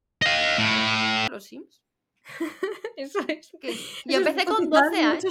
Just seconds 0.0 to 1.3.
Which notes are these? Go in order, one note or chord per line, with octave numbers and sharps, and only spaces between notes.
D#5 F5
A2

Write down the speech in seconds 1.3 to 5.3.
a los Sims. eso es. Que yo empecé con 12 años.